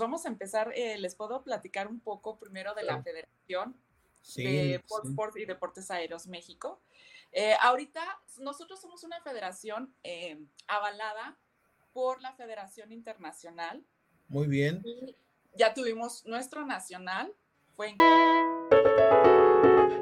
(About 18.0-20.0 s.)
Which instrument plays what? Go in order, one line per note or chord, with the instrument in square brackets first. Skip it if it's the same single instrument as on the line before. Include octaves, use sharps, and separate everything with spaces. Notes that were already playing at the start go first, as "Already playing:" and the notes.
Already playing: [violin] E4 [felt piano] B4 D#5
[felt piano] A4 C#5
A4 C#5
C#5 E5
G#4 B4
F#4 A4
G#4
F#4 A4
G#4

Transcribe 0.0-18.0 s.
vamos a empezar. les puedo platicar un poco primero de la federación de Sport y Deportes Aéreos México. Eh, ahorita nosotros somos una federación eh, avalada por la Federación Internacional. Muy bien. ya tuvimos nuestro nacional, fue en